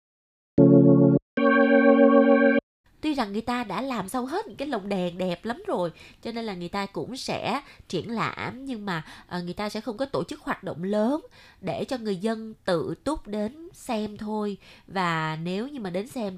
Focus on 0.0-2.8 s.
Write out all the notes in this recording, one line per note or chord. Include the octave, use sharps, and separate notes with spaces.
C#3 F3 A3 C#4
A#3 C#4 C#5 G5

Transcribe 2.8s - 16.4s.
tuy rằng người ta đã làm xong hết những cái lồng đèn đẹp lắm rồi cho nên là người ta cũng sẽ triển lãm nhưng mà ờ, người ta sẽ không có tổ chức hoạt động lớn để cho người dân tự túc đến xem thôi và nếu như mà đến xem